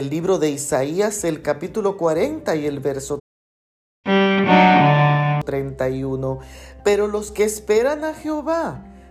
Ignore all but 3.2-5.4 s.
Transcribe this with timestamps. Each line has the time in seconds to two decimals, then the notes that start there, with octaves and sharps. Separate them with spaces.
4.07 G3
4.47 F#3 D4 D#4
4.79 D3